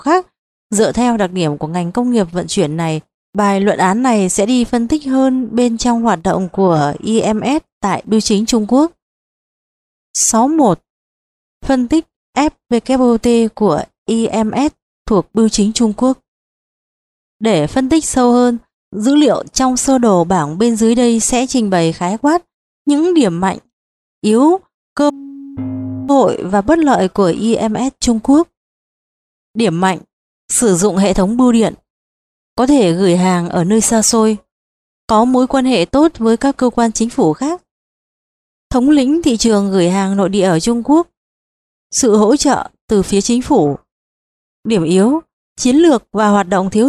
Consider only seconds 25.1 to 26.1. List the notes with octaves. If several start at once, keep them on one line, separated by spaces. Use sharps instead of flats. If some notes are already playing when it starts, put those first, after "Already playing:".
Already playing: C#4
G#2 C4